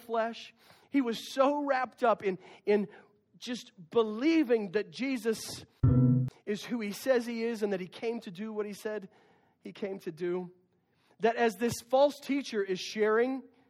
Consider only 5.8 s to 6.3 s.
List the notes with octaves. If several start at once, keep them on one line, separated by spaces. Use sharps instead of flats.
C3 D#3 B3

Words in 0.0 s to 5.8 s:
flesh. He was so wrapped up in, in just believing that Jesus